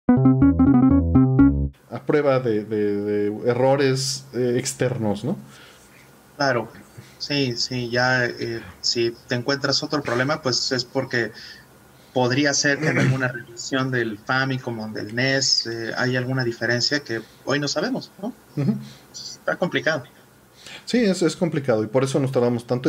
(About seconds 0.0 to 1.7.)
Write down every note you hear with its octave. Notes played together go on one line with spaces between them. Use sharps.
B3
C3
C4
E2 C#4
C4
C3 C#4
B3
C4
E2 C#4
C3 C4
C#2 C#4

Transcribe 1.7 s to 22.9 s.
a prueba de, errores eh, externos, ¿no? Claro, sí, sí, ya eh, si te encuentras otro problema, pues es porque podría ser que en alguna revisión del Famicom o del NES eh, hay alguna diferencia que hoy no sabemos, ¿no? Está complicado. Sí, es, es complicado y por eso nos tardamos tanto.